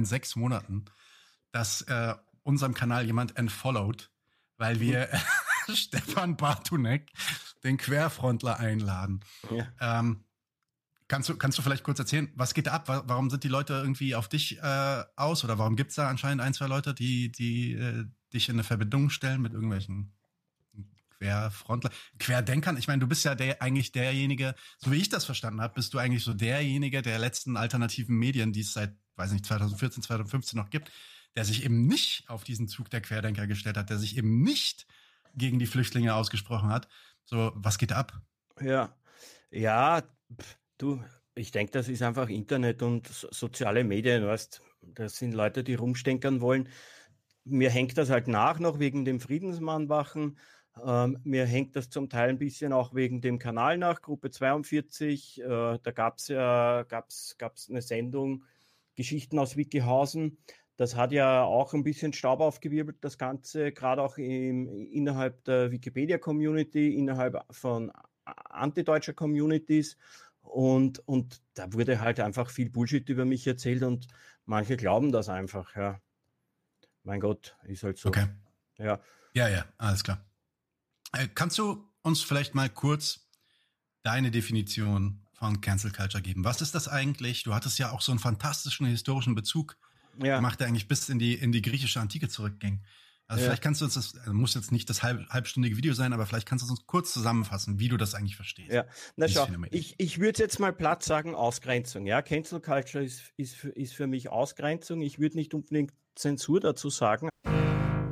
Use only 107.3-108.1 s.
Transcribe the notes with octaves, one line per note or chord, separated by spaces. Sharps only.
G#1 C3 D#3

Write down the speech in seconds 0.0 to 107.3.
sechs Monaten, dass äh, unserem Kanal jemand entfollowed, weil wir Stefan Bartunek, den Querfrontler, einladen. Ja. Ähm, kannst du kannst du vielleicht kurz erzählen, was geht da ab? Warum sind die Leute irgendwie auf dich äh, aus oder warum gibt's da anscheinend ein zwei Leute, die die äh, dich in eine Verbindung stellen mit irgendwelchen Querfrontler, Querdenkern. Ich meine, du bist ja der, eigentlich derjenige, so wie ich das verstanden habe, bist du eigentlich so derjenige der letzten alternativen Medien, die es seit, weiß nicht, 2014, 2015 noch gibt, der sich eben nicht auf diesen Zug der Querdenker gestellt hat, der sich eben nicht gegen die Flüchtlinge ausgesprochen hat. So, was geht ab? Ja, ja, du, ich denke, das ist einfach Internet und soziale Medien, weißt, das sind Leute, die rumstenkern wollen mir hängt das halt nach noch wegen dem Friedensmannwachen. Ähm, mir hängt das zum Teil ein bisschen auch wegen dem Kanal nach, Gruppe 42. Äh, da gab's ja gab's, gab's eine Sendung, Geschichten aus Wikihausen. Das hat ja auch ein bisschen Staub aufgewirbelt, das Ganze, gerade auch im, innerhalb der Wikipedia-Community, innerhalb von antideutscher Communities. Und, und da wurde halt einfach viel Bullshit über mich erzählt und manche glauben das einfach, ja mein Gott, ist halt so. Okay. Ja. Ja, ja, alles klar. Äh, kannst du uns vielleicht mal kurz deine Definition von Cancel Culture geben? Was ist das eigentlich? Du hattest ja auch so einen fantastischen historischen Bezug ja. gemacht, der eigentlich bis in die, in die griechische Antike zurückging. Also ja. vielleicht kannst du uns das, also muss jetzt nicht das halb, halbstündige Video sein, aber vielleicht kannst du uns kurz zusammenfassen, wie du das eigentlich verstehst. Ja, na schau, ich, ich würde jetzt mal platt sagen Ausgrenzung. Ja, Cancel Culture ist, ist, für, ist für mich Ausgrenzung. Ich würde nicht unbedingt Zensur dazu sagen,